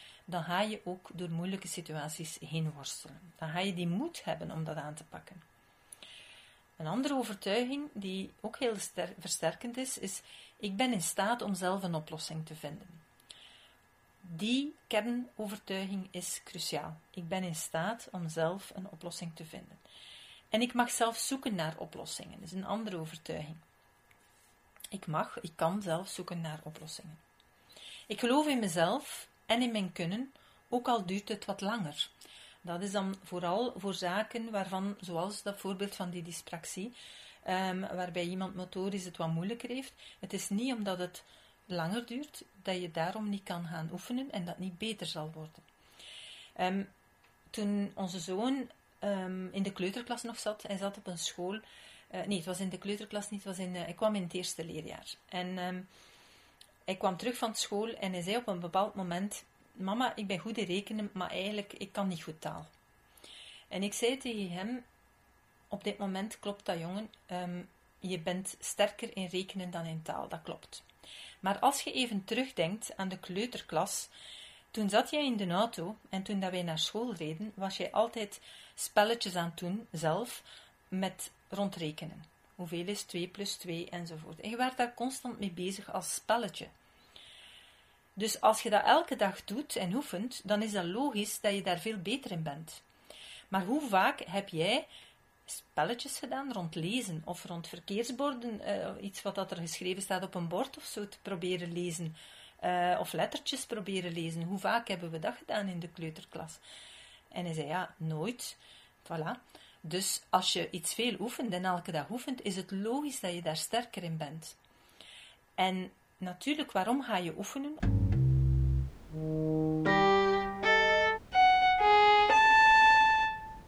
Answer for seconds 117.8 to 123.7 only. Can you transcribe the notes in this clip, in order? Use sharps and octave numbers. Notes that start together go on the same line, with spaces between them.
G#1 F#2
C2
D#3
G3 G4 G5 A#6
A4 D#5
F#5
G#4
A5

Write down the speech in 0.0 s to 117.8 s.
dan ga je ook door moeilijke situaties heen worstelen. Dan ga je die moed hebben om dat aan te pakken. Een andere overtuiging die ook heel versterkend is, is: ik ben in staat om zelf een oplossing te vinden. Die kernovertuiging is cruciaal. Ik ben in staat om zelf een oplossing te vinden. En ik mag zelf zoeken naar oplossingen. Dat is een andere overtuiging. Ik mag, ik kan zelf zoeken naar oplossingen. Ik geloof in mezelf en in mijn kunnen, ook al duurt het wat langer. Dat is dan vooral voor zaken waarvan, zoals dat voorbeeld van die dyspraxie, um, waarbij iemand motorisch het wat moeilijker heeft. Het is niet omdat het langer duurt, dat je daarom niet kan gaan oefenen en dat niet beter zal worden. Um, toen onze zoon um, in de kleuterklas nog zat, hij zat op een school, uh, nee, het was in de kleuterklas niet, het was in, uh, ik kwam in het eerste leerjaar. En hij kwam terug van school en hij zei op een bepaald moment, mama, ik ben goed in rekenen, maar eigenlijk, ik kan niet goed taal. En ik zei tegen hem, op dit moment klopt dat jongen, um, je bent sterker in rekenen dan in taal, dat klopt. Maar als je even terugdenkt aan de kleuterklas, toen zat jij in de auto en toen dat wij naar school reden, was jij altijd spelletjes aan het doen, zelf, met rondrekenen. Hoeveel is 2 plus 2 enzovoort. En je werd daar constant mee bezig als spelletje. Dus als je dat elke dag doet en oefent, dan is dat logisch dat je daar veel beter in bent. Maar hoe vaak heb jij spelletjes gedaan rond lezen of rond verkeersborden, uh, iets wat dat er geschreven staat op een bord of zo, te proberen lezen, uh, of lettertjes proberen lezen. Hoe vaak hebben we dat gedaan in de kleuterklas? En hij zei, ja, nooit. Voilà. Dus als je iets veel oefent en elke dag oefent, is het logisch dat je daar sterker in bent. En natuurlijk, waarom ga je oefenen?